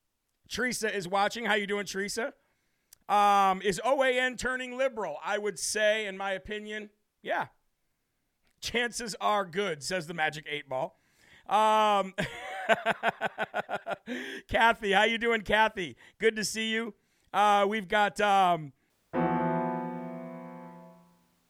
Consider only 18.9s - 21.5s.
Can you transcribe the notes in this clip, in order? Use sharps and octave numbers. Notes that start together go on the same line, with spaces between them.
E3 F3 B3 E4 F#4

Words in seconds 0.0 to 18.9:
Teresa is watching. How you doing, Teresa? Um, is OAN turning liberal? I would say, in my opinion, yeah. Chances are good, says the Magic Eight Ball. Um, Kathy, how you doing, Kathy? Good to see you. Uh, we've got um,